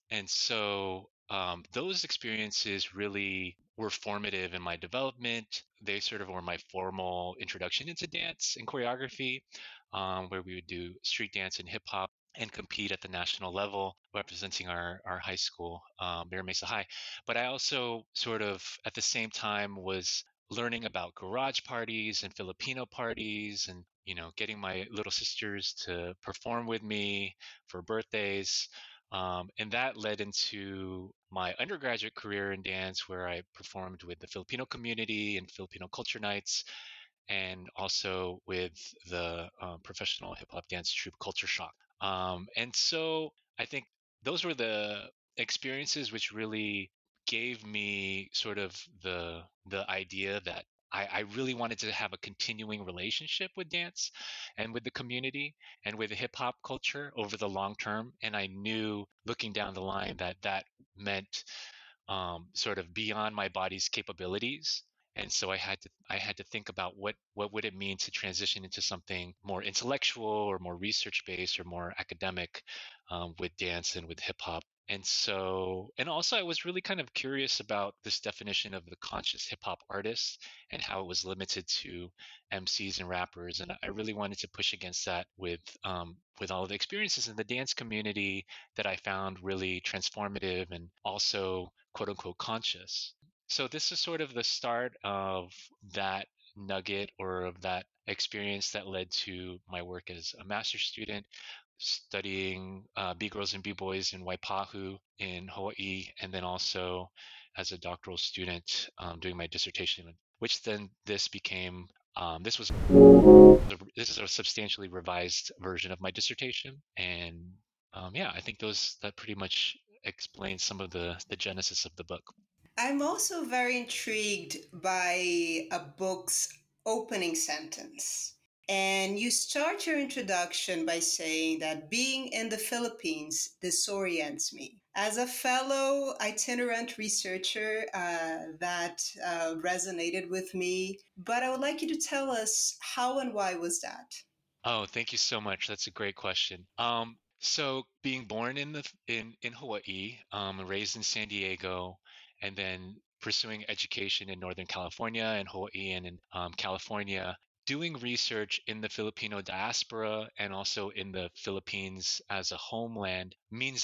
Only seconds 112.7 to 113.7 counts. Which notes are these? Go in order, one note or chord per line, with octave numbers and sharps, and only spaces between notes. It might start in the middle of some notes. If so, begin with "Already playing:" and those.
A#2 F#3 C#4 G#4
C#3 G#3 D#4 F#4 C5